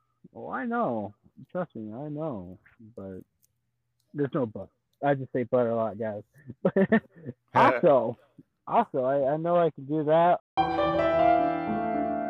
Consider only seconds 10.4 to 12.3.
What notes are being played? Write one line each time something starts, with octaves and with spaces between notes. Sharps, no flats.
E3 G5
D5
E3
D5
E5
E3
F5
D4
A3
D4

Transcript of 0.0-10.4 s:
Oh, I know. Trust me, I know. But there's no but. I just say but a lot, guys. also, also, I, I know I can do that.